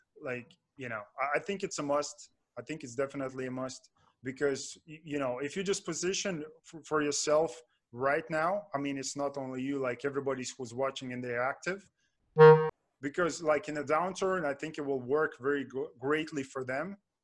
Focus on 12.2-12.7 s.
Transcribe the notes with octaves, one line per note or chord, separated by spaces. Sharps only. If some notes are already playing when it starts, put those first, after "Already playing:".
D#3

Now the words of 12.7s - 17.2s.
because like in a downturn i think it will work very go- greatly for them